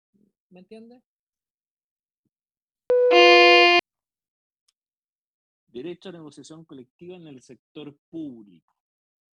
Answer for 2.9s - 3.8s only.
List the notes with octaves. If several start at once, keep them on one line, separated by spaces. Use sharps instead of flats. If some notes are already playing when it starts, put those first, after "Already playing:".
Already playing: B4
F4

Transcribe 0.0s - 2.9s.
¿Me entiendes?